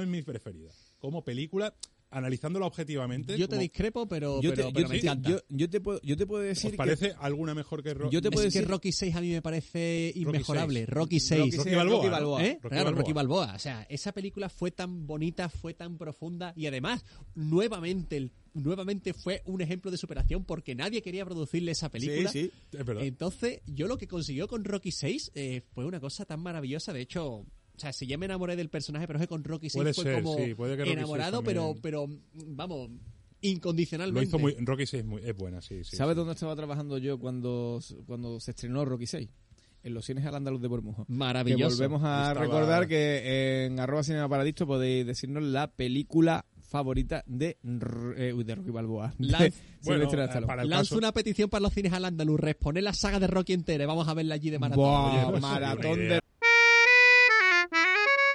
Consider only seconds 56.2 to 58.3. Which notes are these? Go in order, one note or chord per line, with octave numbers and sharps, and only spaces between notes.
A#4
B4
A4
F#4
F4
E4
F#4
G#4
C#5
C#5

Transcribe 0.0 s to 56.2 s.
es mi preferida. Como película, analizándola objetivamente, Yo te como- discrepo, pero, Yo te, pero yo me encanta. yo- yo te puedo, yo te puedo ¿os decir que parece alguna mejor que Rocky? Yo te puedo es que decir- Rocky 6 a mí me parece inmejorable. Rocky 6. Rocky Balboa, Rocky ¿no? Balboa. ¿Eh? Rocky claro. Rocky Balboa. O sea, esa película fue tan bonita, fue tan profunda y además, nuevamente, el- nuevamente fue un ejemplo de superación porque nadie quería producirle esa película. Sí, sí. Es. Entonces, yo lo que consiguió con Rocky 6 eh, fue una cosa tan maravillosa. De hecho, sea, si ya me enamoré del personaje, pero es que con Rocky 6 Puede fue ser, como sí, puede que Rocky enamorado, pero, pero, vamos, Lo incondicionalmente. hizo muy Rocky 6 es, muy, es buena, sí, sí. ¿Sabes sí. dónde estaba trabajando yo cuando, cuando se estrenó Rocky 6? En los cines al andaluz de Bormujo. Que Maravilloso. volvemos a Estaba- recordar que en arroba cinema paradicto podéis decirnos la película favorita de, eh, de Rocky Balboa. De Lanz- Bueno, Sylvester eh, para Lanzo una petición para los cines al andaluz, responer la saga de Rocky entera y vamos a verla allí de maratón. Oye, pues, maratón de.